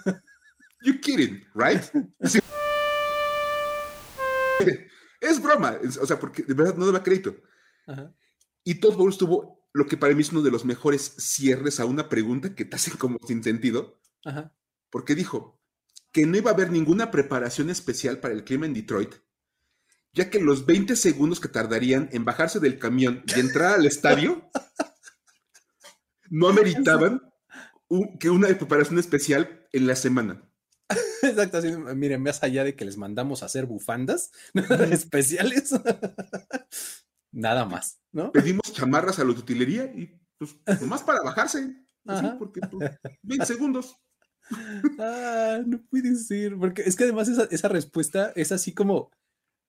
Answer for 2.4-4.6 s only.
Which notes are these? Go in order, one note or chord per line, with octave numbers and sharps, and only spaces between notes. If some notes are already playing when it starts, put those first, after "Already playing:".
D5
C5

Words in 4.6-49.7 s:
es broma, o sea, porque de verdad no daba crédito. Y Todd Bowles tuvo lo que para mí es uno de los mejores cierres a una pregunta que te hace como sin sentido. Porque dijo que no iba a haber ninguna preparación especial para el clima en Detroit ya que los 20 segundos que tardarían en bajarse del camión y entrar al estadio no ameritaban que una preparación especial en la semana. Exacto, así, miren, más allá de que les mandamos a hacer bufandas especiales, nada más, ¿no? Pedimos chamarras a la utilería y pues nomás para bajarse, porque 20 pues, segundos. Ah, no puede ser, porque es que además esa, esa respuesta es así como,